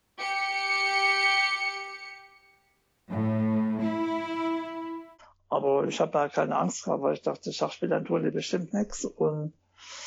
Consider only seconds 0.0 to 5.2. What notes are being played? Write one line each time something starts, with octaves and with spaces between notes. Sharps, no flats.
G4 C#7
A2
E4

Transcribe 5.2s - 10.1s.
Aber ich habe da keine Angst gehabt, weil ich dachte, Schachspielern tun die bestimmt nichts. Und